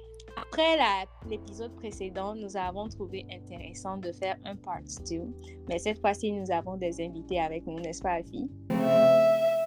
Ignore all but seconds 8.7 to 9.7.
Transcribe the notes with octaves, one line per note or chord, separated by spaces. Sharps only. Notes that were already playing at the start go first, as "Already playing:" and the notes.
Already playing: C#3 F3 A3 C4
E5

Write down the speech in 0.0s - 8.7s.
après l'épisode précédent, nous avons trouvé intéressant de faire un part 2, mais cette fois-ci, nous avons des invités avec nous, n'est-ce pas, Fille?